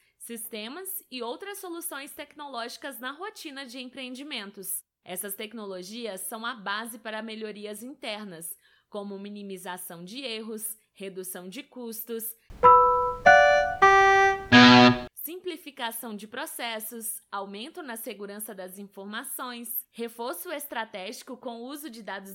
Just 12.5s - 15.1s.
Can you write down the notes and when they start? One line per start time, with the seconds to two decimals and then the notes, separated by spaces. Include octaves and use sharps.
12.63 B4 B5 E6
13.26 D5 F5 F#5 F#6
13.82 G4 D6
14.53 B2 B3 G#6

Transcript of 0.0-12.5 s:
sistemas e outras soluções tecnológicas na rotina de empreendimentos. Essas tecnologias são a base para melhorias internas, como minimização de erros, redução de custos,